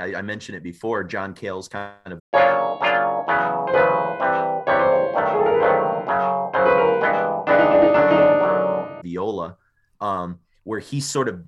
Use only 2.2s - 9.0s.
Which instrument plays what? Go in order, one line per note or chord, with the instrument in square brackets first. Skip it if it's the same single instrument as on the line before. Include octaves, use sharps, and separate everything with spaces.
[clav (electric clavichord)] C#3 F#3 A#3 D4 F4 [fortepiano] C#5
[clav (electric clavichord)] C#3 F#3 A#3 D4 F4
E2 C#3 F#3 B3
[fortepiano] C5
[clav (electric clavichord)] E2 C#3 F#3 B3 [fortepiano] B4
[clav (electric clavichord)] C3 E3 G3
[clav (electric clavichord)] C3 E3 G3 [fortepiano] C#5
[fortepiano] C5
C#5
[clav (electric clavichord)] G2 D#3 F#3 A3
[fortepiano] G#4
A4
A#4
B4
[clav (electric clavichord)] G2 D#3 F#3 A3 [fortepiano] C5
[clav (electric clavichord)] F#2 C#3 F#3
[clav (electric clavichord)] F#2 C#3 F#3 [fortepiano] C5
[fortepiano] B4
A#4
[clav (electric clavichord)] G2 E3 G#3 B3
[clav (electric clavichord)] G2 E3 G#3 B3 [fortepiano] D4
[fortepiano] D#4
D4
D#4
[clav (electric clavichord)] F#2 D3 F#3 [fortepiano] D4
[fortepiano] D#4
D4
[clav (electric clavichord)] F#2 D3 F#3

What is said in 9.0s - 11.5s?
viola, um, where he's sort of